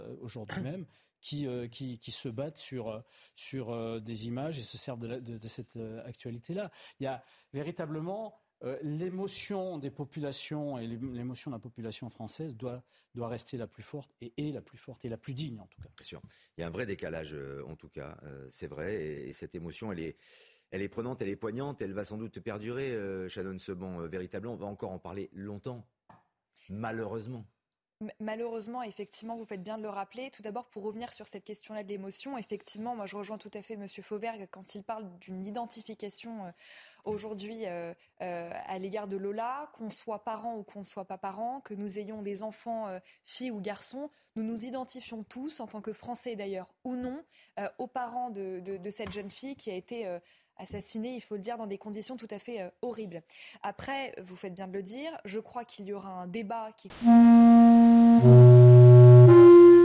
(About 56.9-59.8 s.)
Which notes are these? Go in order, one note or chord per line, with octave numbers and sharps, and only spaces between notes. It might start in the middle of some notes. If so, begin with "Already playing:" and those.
A#3
B2
F4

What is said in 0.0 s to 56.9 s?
aujourd'hui même qui, qui, qui, se battent sur, sur des images et se servent de, de, de cette actualité-là. Il y a véritablement euh, l'émotion des populations et l'émotion de la population française doit, doit rester la plus forte et est la plus forte et la plus digne en tout cas. Bien sûr. Il y a un vrai décalage euh, en tout cas, euh, c'est vrai, et, cette émotion, elle est, elle est prenante, elle est poignante, elle va sans doute perdurer, Shannon Seban, véritablement, on va encore en parler longtemps, malheureusement. Malheureusement, effectivement, vous faites bien de le rappeler. Tout d'abord, pour revenir sur cette question-là de l'émotion, effectivement, moi je rejoins tout à fait M. Fauvergue quand il parle d'une identification euh, aujourd'hui euh, euh, à l'égard de Lola, qu'on soit parent ou qu'on ne soit pas parent, que nous ayons des enfants, filles ou garçons, nous nous identifions tous, en tant que Français d'ailleurs ou non, aux parents de, de, cette jeune fille qui a été assassiné, il faut le dire, dans des conditions tout à fait euh, horribles. Après, vous faites bien de le dire, je crois qu'il y aura un débat qui